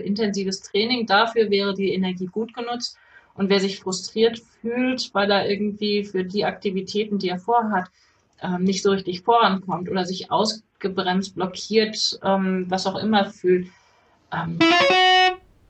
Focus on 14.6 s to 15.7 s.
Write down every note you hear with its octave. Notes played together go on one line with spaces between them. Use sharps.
E4
F4
C#5
F#4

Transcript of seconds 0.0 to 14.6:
intensives Training. Dafür wäre die Energie gut genutzt. Und wer sich frustriert fühlt, weil er irgendwie für die Aktivitäten, die er vorhat, ähm, nicht so richtig vorankommt oder sich ausgebremst, blockiert, ähm, was auch immer fühlt, ähm,